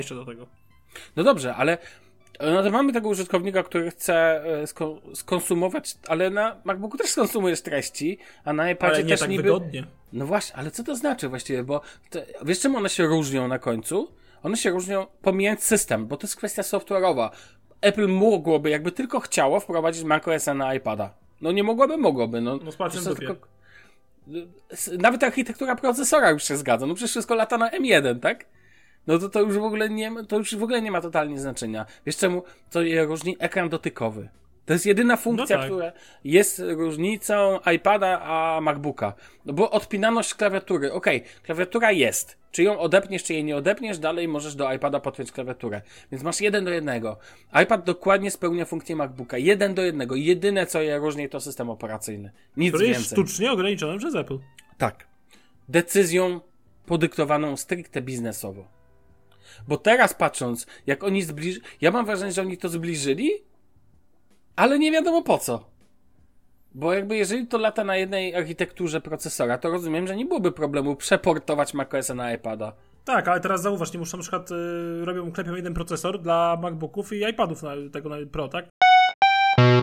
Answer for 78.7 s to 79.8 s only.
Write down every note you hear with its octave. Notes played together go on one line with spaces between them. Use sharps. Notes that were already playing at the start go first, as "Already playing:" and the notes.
F#5
G5
B2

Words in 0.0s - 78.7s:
jeszcze do tego. No dobrze, ale no to mamy tego użytkownika, który chce e, sko skonsumować, ale na MacBooku też skonsumujesz treści, a na iPadzie Ale nie też tak niby... wygodnie. No właśnie, ale co to znaczy właściwie, bo to, wiesz czym one się różnią na końcu? One się różnią pomijając system, bo to jest kwestia software'owa. Apple mogłoby, jakby tylko chciało, wprowadzić macOSa na iPada. No nie mogłoby, mogłoby. No, No z palcem tylko- Nawet architektura procesora już się zgadza. No przecież wszystko lata na M1, tak? No to, to już w ogóle nie, to już w ogóle nie ma totalnie znaczenia. Wiesz czemu? Co je różni? Ekran dotykowy. To jest jedyna funkcja, No tak. która jest różnicą iPada a MacBooka. No bo odpinaność klawiatury. Okej, klawiatura jest. Czy ją odepniesz, czy jej nie odepniesz, dalej możesz do iPada podpiąć klawiaturę. Więc masz jeden do jednego. iPad dokładnie spełnia funkcję MacBooka. Jeden do jednego. Jedyne, co je różni, to system operacyjny. Nic Który jest więcej. sztucznie ograniczony przez Apple. Tak. Decyzją podyktowaną stricte biznesowo. Bo teraz patrząc, jak oni zbliżyli. Ja mam wrażenie, że oni to zbliżyli, ale nie wiadomo po co. Bo jakby jeżeli to lata na jednej architekturze procesora, to rozumiem, że nie byłoby problemu przeportować macOSa na iPada. Tak, ale teraz zauważ, nie muszą na przykład y, robią, klepią jeden procesor dla MacBooków i iPadów na, tego na Pro, tak?